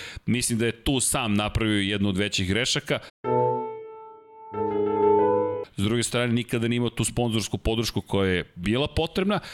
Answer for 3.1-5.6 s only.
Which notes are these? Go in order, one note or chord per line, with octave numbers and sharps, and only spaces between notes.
B2 A4
G#2 A4
G#4
A4
G#4
A4
B4